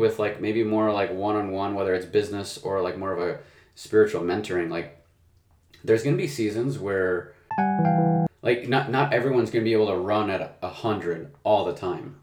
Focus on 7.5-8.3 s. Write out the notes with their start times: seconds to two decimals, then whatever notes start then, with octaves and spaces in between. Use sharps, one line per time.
7.51 A5
7.58 G3 F#5 G#5
7.79 E3
7.85 F5 G5
7.98 E3